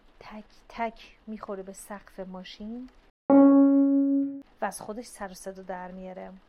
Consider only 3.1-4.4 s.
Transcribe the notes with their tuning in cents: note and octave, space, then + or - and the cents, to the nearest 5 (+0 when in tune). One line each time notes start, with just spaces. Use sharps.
C#4 +0